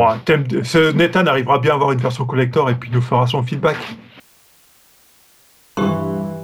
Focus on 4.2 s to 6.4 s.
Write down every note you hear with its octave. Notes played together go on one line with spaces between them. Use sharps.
G2 E3 G4 C6